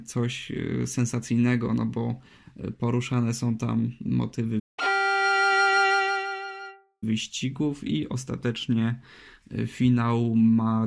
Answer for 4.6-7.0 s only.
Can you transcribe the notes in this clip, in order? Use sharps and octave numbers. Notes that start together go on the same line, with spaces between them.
G4 F6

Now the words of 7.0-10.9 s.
wyścigów i ostatecznie e, finał ma